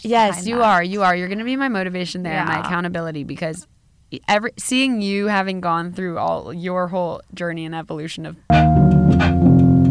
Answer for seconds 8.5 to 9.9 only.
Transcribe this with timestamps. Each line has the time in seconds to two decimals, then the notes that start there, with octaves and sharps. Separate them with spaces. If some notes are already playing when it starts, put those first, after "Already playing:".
Already playing: D#2 F5
8.75 D3 F#3
9.08 F2
9.41 C3 F3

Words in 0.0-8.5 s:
yes, you that. are. You are. You're going to be my motivation there, and my accountability because every seeing you having gone through all your whole journey and evolution of